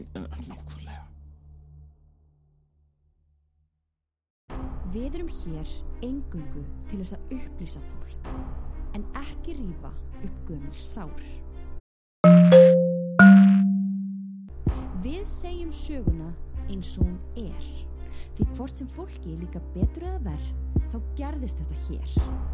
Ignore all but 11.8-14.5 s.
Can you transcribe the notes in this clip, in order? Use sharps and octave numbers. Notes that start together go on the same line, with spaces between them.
F3
C5
G3